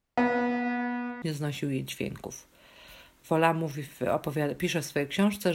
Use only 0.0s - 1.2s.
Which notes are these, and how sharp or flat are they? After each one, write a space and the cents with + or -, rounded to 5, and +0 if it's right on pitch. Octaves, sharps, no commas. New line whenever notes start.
B3 -25